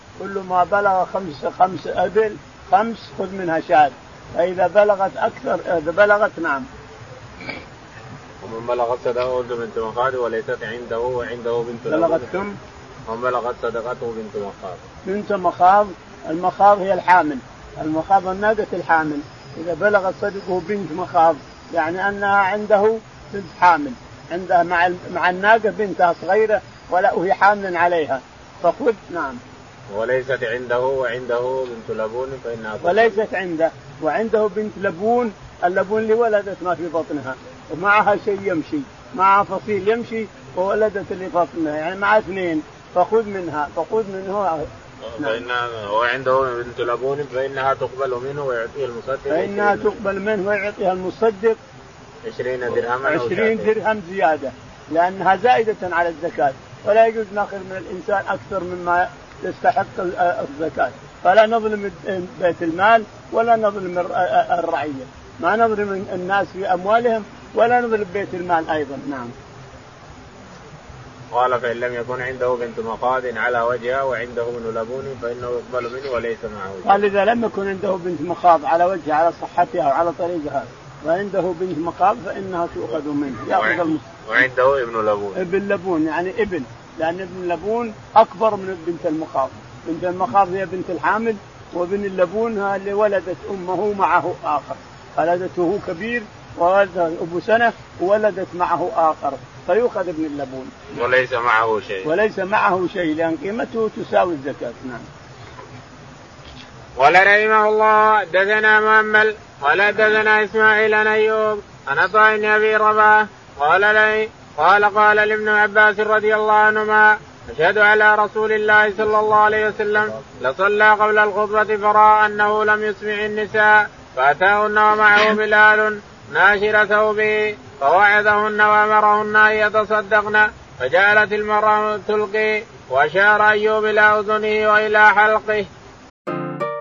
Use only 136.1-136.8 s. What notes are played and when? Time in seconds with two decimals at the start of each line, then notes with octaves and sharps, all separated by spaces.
136.27 D3 F3 C4 C5 D#5
136.60 A#4 D5